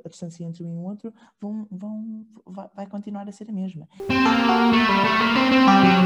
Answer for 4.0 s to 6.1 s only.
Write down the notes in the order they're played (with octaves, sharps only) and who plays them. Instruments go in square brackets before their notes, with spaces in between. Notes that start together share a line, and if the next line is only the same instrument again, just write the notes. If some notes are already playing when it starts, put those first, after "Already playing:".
Already playing: [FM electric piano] G4
[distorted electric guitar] C4
[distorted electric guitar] A#3 [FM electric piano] A4
[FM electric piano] F#4
[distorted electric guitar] A3
G3
A3
A#3
C4
C4
[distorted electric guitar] G3 [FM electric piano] G4
[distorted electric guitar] F#3